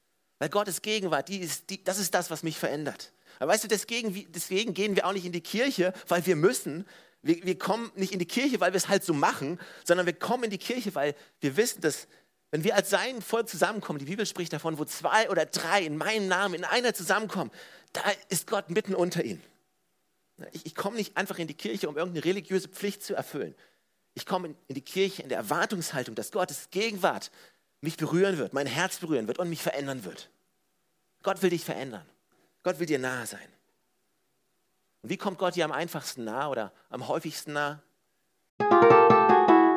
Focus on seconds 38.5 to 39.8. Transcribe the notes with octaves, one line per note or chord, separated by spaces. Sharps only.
G#4
F4 G4
A#4
G4 A4
G4 A4
F#4 G#4
E4 F#4